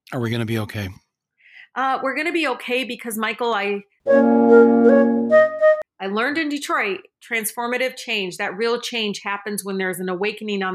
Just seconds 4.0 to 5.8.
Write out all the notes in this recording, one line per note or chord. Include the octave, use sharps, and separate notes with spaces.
A#2 A#3 C#4 C#5
A#4
A#4
C#5
D#5
D#5